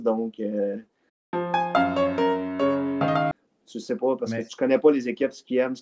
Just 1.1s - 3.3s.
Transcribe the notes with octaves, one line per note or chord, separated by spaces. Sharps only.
F3
G#5
F#2 F5
C#5
F#2 A#4
C#3 C#5
D#3 F5
D#5
F5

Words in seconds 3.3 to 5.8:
tu sais pas parce Mais- que tu connais pas les équipes, ce qu'ils aiment, ce